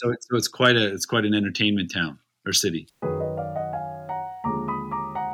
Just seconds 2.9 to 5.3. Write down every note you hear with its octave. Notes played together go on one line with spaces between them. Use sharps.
F#2 D#3 F#3 G#4 B4
B4 D#5
D5 F5
D#5 F#5
F5 G#5
F#5 A#5
D#2 D3 F3 G#3 A#5 D6
B5 D#6
A#5 D6
F#5 A#5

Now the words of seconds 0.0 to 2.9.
So, it's, so it's quite a it's quite an entertainment town or city.